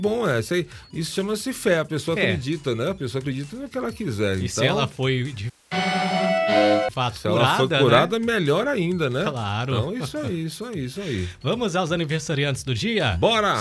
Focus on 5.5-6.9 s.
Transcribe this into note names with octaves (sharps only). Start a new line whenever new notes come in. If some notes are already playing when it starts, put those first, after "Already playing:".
F#3 G3 F#5
E5
G#3 D#4 C5 F#5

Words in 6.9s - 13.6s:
fato se ela curada, foi né? curada, melhor ainda, né? Claro. Então, isso aí, isso aí, isso aí. Vamos aos aniversariantes do dia? Bora!